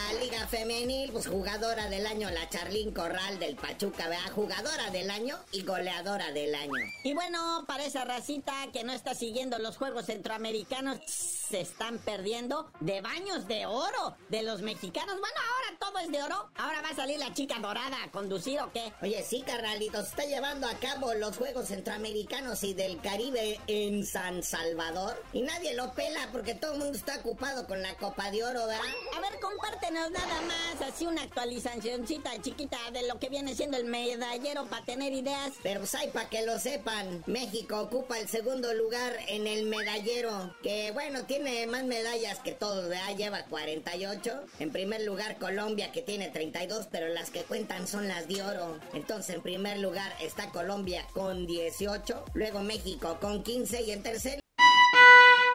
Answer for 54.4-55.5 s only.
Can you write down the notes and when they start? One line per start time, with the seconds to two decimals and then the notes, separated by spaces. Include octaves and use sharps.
54.59 B5
54.94 B4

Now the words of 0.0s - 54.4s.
Liga Femenil, pues jugadora del año la Charlín Corral del Pachuca, ¿verdad? Jugadora del año y goleadora del año. Y bueno, para esa racita que no está siguiendo los Juegos Centroamericanos, se están perdiendo de baños de oro de los mexicanos. Bueno, ahora todo es de oro. Ahora va a salir la chica dorada a conducir o qué. Oye, sí, carnalito, se está llevando a cabo los Juegos Centroamericanos y del Caribe en San Salvador. Y nadie lo pela porque todo el mundo está ocupado con la Copa de Oro, ¿verdad? A ver, compártenos nada más, así una actualizacióncita chiquita de lo que viene siendo el medallero para tener ideas. Pero pues hay para que lo sepan, México ocupa el segundo lugar en el medallero, que bueno, tiene más medallas que todos, ¿verdad? Lleva 48. En primer lugar Colombia, que tiene 32, pero las que cuentan son las de oro. Entonces, en primer lugar está Colombia con 18, luego México con 15 y en tercer